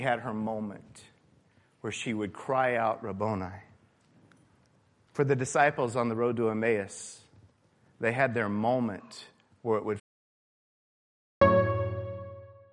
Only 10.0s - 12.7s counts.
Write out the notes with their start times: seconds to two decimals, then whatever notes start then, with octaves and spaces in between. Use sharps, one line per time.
11.41 F#2 A2 F#3 C#5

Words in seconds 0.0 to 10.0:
had her moment where she would cry out, Rabboni. For the disciples on the road to Emmaus, they had their moment where it would